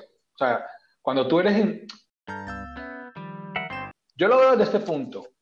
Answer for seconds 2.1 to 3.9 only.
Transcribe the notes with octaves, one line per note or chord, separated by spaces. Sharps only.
G2 A4 A5 A#5 F6 G6
C#2 B3 F5 E6 G6 A6
B3 C#4 E5
D#3 F3 G3
A#4 E5 F#5
G1 C4 G5 B5 C6 G6 E7